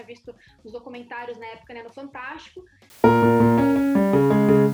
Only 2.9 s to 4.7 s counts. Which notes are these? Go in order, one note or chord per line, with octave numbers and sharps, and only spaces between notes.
A#2 A#4
A#2
A#2
C#4
C#4
G3
C#3
G#3
C#3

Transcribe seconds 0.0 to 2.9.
visto os documentários na época né, no Fantástico.